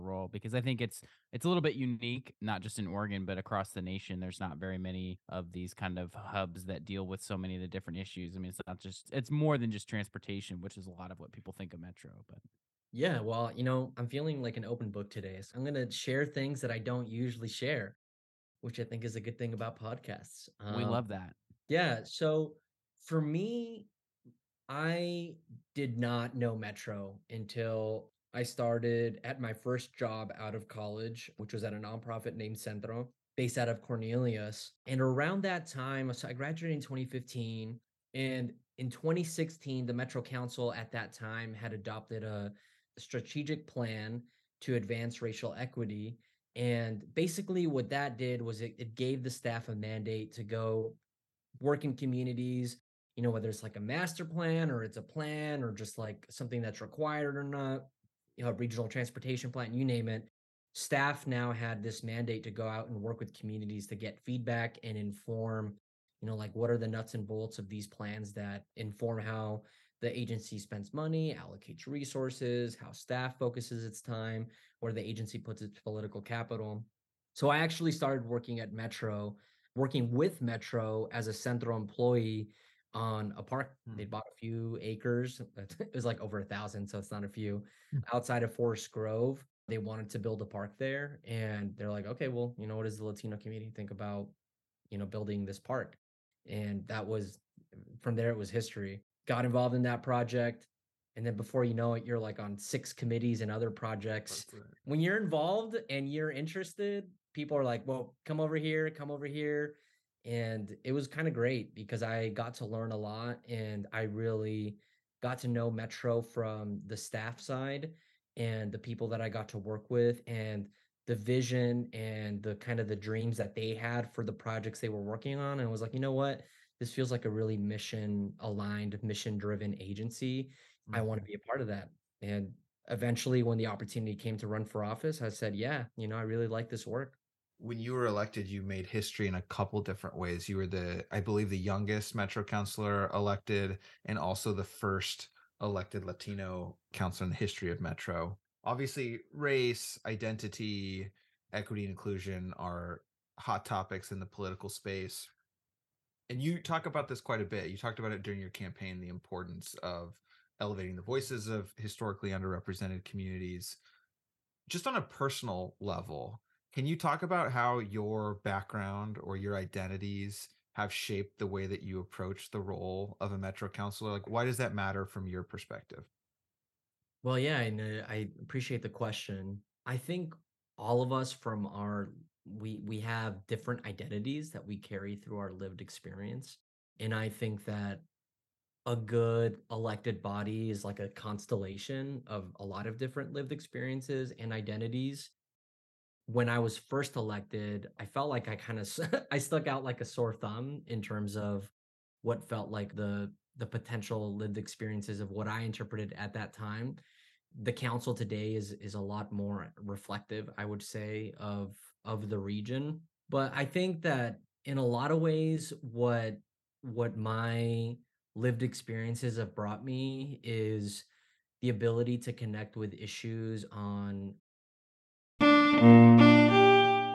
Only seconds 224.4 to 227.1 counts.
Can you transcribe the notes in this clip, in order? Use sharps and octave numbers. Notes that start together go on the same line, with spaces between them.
D4
A#2
D4
G4